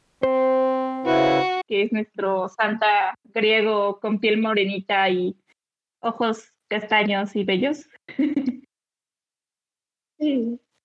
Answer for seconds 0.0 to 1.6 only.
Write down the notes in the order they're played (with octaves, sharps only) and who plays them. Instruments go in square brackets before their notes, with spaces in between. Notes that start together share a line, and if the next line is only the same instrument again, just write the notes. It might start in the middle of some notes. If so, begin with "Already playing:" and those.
[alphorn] C4 [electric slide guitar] C5
[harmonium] C#3 E4 B4 [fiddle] F#4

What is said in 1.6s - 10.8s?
que es nuestro santa griego con piel morenita y ojos castaños y bellos. Sí,